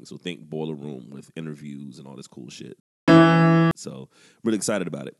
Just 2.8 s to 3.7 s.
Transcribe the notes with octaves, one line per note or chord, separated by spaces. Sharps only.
E3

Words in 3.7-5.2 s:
So I'm really excited about it.